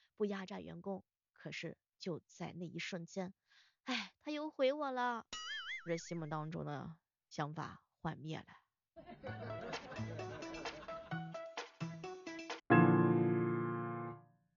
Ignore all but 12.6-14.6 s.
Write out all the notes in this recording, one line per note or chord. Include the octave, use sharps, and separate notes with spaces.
A#2 D3 E3 F3 G#6 E7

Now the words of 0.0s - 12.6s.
不压榨员工。可是就在那一瞬间，哎，他又回我了，我这心目当中的想法幻灭了。